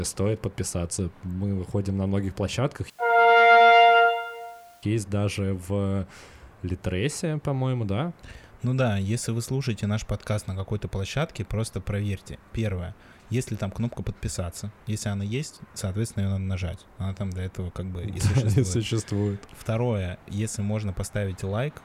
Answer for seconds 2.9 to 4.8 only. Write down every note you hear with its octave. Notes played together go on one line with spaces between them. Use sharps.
A#4 F5